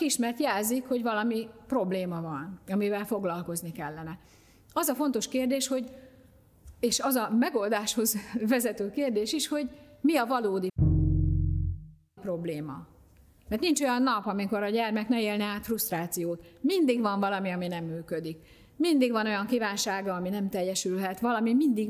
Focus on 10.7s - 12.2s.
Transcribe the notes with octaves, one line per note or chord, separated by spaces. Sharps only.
F1 D#3